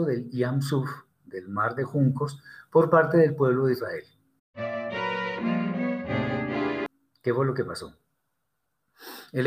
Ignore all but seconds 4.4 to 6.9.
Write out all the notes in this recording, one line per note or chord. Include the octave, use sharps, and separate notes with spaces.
A#2 D5 E5
F#3 A#4 B4
F3 G3 G#3 A#3 F4
B3 C#5
D#2 A2 C3 D4 G4 G#4
D4 E4 F4 G4 G#4 B4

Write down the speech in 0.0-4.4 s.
del Yam Suf, del mar de juncos, por parte del pueblo de Israel.